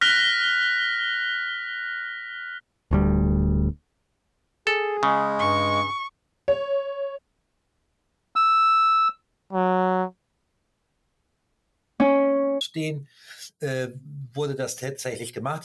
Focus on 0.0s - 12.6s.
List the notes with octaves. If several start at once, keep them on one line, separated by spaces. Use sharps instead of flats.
F6 F#6 A#6 B6 F7 G7
D1 D2 G3
G#4 A4
C#3 G#3
G2 C#6
C#5
E6
F#3
C#4